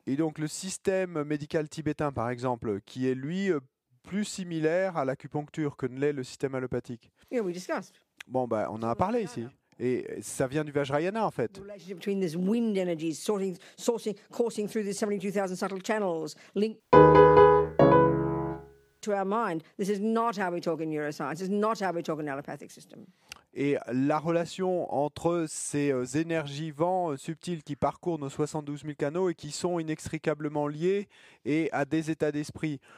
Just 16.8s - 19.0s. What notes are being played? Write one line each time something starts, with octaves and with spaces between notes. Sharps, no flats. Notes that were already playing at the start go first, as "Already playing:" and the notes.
D#2 D#3 G#4 B4
G#4 B4
G#4 B4
C#2 C#3 E3 C#5
B4